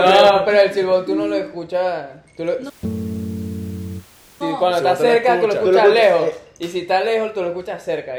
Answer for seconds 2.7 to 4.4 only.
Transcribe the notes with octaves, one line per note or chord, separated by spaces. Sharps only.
F#2 A2 A3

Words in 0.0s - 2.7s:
No, pero el silbón tú no lo escuchas. Tú lo, No.